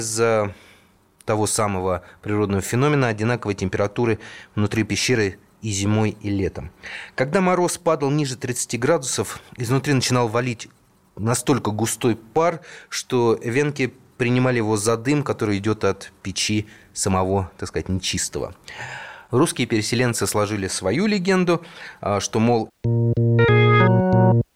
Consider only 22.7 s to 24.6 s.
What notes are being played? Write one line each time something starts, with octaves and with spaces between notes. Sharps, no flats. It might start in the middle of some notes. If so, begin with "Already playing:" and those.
A#2
A#2
A#4
A#2 G#4
F#3
A#2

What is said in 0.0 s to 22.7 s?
из-за того самого природного феномена одинаковой температуры внутри пещеры и зимой, и летом. Когда мороз падал ниже 30 градусов, изнутри начинал валить настолько густой пар, что венки принимали его за дым, который идет от печи самого, так сказать, нечистого. Русские переселенцы сложили свою легенду, а, что, мол,